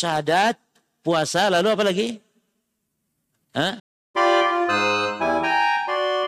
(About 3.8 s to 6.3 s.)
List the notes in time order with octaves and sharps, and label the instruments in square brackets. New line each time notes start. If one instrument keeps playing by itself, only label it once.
[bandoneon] F4 G4 D5 B5 C6 D6
F4
G#2 C5 D#6 E6 F#6
E2 G3 E4 G#5
G5 G#5 A#5
F#4 D5 C6